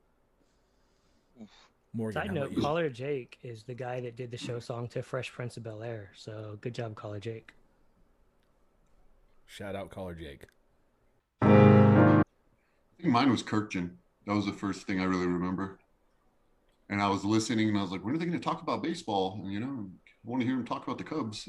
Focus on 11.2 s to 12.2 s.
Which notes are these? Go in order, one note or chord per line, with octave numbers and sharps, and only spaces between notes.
G#2 C3 D#3 A#3
D#3 A#3 D4 F4